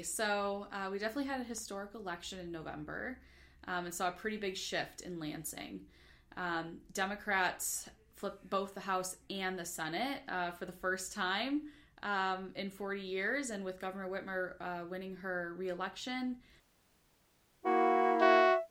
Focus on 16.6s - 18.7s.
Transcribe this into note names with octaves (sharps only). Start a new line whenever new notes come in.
A#3 E4 F#4
F#4 E5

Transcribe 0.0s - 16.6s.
So uh, we definitely had a historic election in November um, and saw a pretty big shift in Lansing. Um, Democrats flipped both the House and the Senate uh, for the first time um, in 40 years, and with Governor Whitmer uh, winning her reelection,